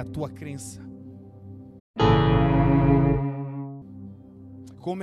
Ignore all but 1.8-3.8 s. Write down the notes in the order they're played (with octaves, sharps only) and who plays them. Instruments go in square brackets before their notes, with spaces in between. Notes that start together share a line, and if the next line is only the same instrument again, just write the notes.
[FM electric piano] G#1 A#2 A4 [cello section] C#3 [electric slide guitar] E3 G#4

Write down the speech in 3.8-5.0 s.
Como